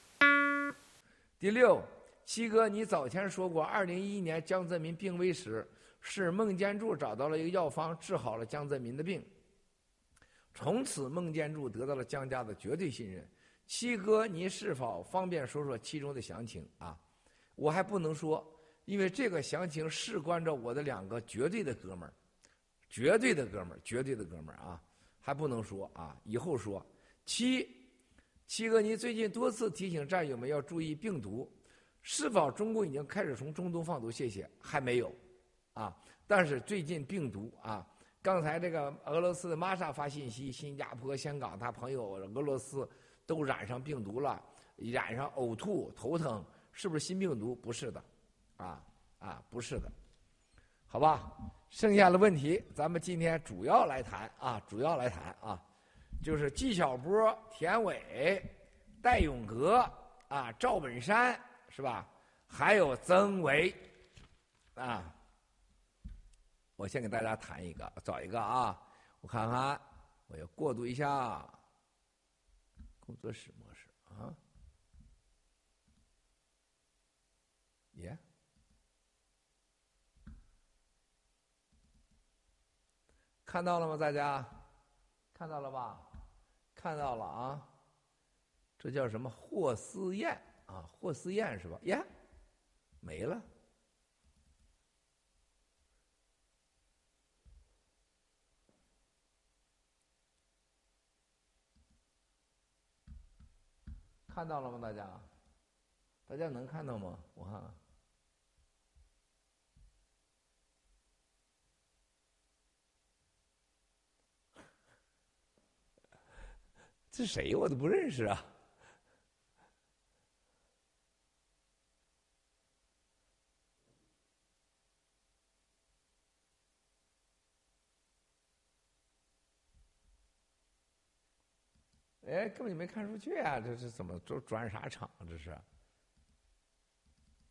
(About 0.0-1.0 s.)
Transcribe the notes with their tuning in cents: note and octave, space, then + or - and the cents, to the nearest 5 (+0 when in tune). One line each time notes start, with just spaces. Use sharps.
C#4 +45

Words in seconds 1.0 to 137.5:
第六，七哥，你早前说过，二零一一年江泽民病危时，是孟建柱找到了一个药方，治好了江泽民的病。从此，孟建柱得到了江家的绝对信任。七哥，您是否方便说说其中的详情啊？我还不能说，因为这个详情事关着我的两个绝对的哥们儿，绝对的哥们儿，绝对的哥们儿啊，还不能说啊，以后说。七，七哥，你最近多次提醒战友们要注意病毒，是否中共已经开始从中东放毒？谢谢，还没有，啊，但是最近病毒啊。刚才这个俄罗斯的玛莎发信息，新加坡、香港他朋友俄罗斯都染上病毒了，染上呕吐、头疼，是不是新病毒？不是的，啊啊，不是的，好吧？剩下的问题，咱们今天主要来谈啊，主要来谈啊，就是纪晓波、田伟、戴永革啊、赵本山是吧？还有曾维啊。我先给大家谈一个，找一个啊，我看看，我要过渡一下工作室模式啊，耶、看到了吗？大家看到了吧？看到了啊，这叫什么？霍思燕啊，霍思燕是吧？耶，没了。看到了吗？大家，大家能看到吗？我看看，这谁我都不认识啊！哎，根本就没看出去啊！这是怎么转转啥场？这是，